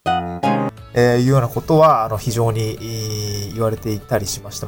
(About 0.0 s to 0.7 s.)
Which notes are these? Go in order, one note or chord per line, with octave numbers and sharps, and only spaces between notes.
F2 D#5 F#5
C3 D#3 G#3 C#4 F5 G#5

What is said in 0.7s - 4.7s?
えー、いうようなことは、あの、非常に言われていたりしました。